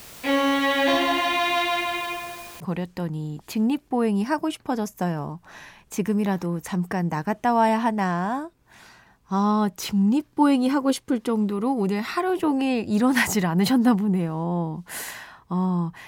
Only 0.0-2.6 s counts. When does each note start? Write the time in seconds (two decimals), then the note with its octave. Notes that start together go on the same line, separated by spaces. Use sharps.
0.25 C#4
0.87 F4